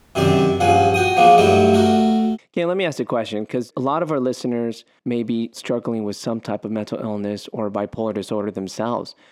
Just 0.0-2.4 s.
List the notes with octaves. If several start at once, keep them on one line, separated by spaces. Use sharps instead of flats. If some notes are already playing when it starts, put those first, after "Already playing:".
F#2 C3 D#3 C4 D5
A#1 G2 F3 C#4 F#5
F#4 G5 D#6
F3 G#3 A#3 B3
G2 F#3 G3 A3 D#4
A3 F#4 A#4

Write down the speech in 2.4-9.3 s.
Kym, let me ask a question because a lot of our listeners may be struggling with some type of mental illness or bipolar disorder themselves.